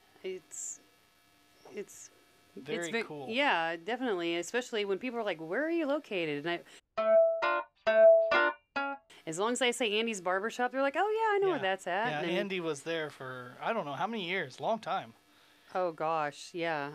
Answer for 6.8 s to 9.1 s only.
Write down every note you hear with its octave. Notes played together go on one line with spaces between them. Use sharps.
A3
D4 F4 A#4
A3
D4 F4 A#4
C#4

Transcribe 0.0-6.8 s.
it's it's Very it's cool. Yeah, definitely. Especially when people are like, "Where are you located?" And I,